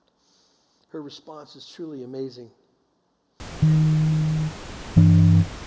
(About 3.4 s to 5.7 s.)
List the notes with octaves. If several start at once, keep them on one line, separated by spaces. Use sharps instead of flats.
D#3
G2 E3 D4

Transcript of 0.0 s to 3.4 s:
her response is truly amazing.